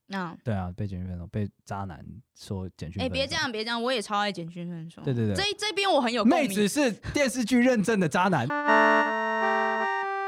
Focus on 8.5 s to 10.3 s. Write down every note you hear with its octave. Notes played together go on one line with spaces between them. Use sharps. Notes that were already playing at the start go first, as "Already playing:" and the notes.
Already playing: D4
A3 A#5
A3
G4
G4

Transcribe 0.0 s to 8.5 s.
嗯，对啊，被简讯分手，被渣男说简讯。哎，别这样，别这样，我也超爱简讯分手。对对对，这这边我很有共鸣。妹子是电视剧认证的渣男。